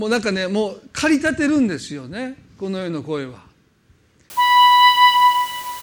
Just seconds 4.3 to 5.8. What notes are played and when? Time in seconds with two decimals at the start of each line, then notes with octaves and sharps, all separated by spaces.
4.37 B5